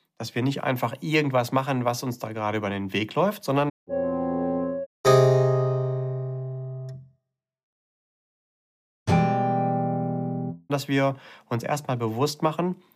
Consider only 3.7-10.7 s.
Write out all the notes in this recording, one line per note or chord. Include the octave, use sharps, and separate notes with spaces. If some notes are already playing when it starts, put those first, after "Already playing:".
F2 B2 C4 C#5
C3 D#4 G#4
B2 E3 G3 G#3 G5